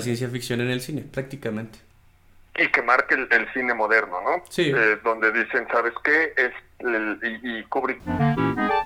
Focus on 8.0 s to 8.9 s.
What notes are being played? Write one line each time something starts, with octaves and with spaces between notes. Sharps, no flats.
F#2 F3 B3 D4
D3 A#3
A#2 E3 A#3 C#4 E4 G4
G#3 B3 C4 D#4 G#4
G#4 A4 D5 G5 A5